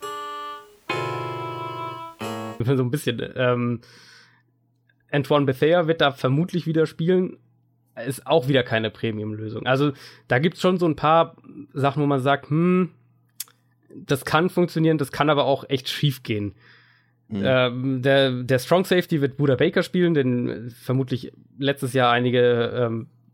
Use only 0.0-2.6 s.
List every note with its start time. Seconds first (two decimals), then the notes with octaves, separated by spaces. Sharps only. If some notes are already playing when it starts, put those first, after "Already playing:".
0.03 D4 G#4
0.90 G#2 B2 D3 E4 F4 F#5 G#5
2.21 A2 G#3 A#3 G#4 C#5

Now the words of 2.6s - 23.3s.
so ein bisschen. Ähm, Antoine Bethea wird da vermutlich wieder spielen. Ist auch wieder keine Premium-Lösung. Also da gibt's schon so ein paar Sachen, wo man sagt, hm, das kann funktionieren, das kann aber auch echt schief gehen. Mhm. Ähm, der, der Strong Safety wird Buda Baker spielen, den vermutlich letztes Jahr einige ähm,